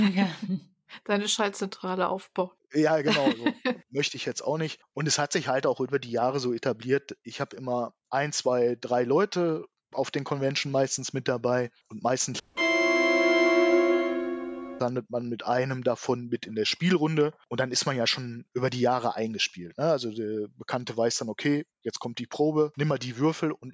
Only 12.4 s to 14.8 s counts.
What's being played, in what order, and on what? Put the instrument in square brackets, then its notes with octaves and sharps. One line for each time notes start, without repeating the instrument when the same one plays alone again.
[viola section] C4 F4 C#5 [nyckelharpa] E4 C6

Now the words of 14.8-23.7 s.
landet man mit einem davon mit in der Spielrunde und dann ist man ja schon über die Jahre eingespielt. Ne? Also der Bekannte weiß dann, okay, jetzt kommt die Probe, nimm mal die Würfel und